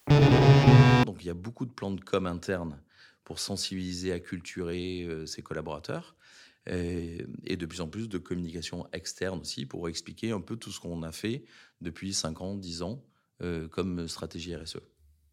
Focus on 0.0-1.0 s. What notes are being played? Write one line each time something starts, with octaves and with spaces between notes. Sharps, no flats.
D3
C#3
B2
C#3
B2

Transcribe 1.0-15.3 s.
Donc, il y a beaucoup de plans de com interne pour sensibiliser, acculturer euh, ses collaborateurs. Et, de plus en plus de communication externe aussi pour expliquer un peu tout ce qu'on a fait depuis 5 ans, 10 ans euh, comme stratégie RSE.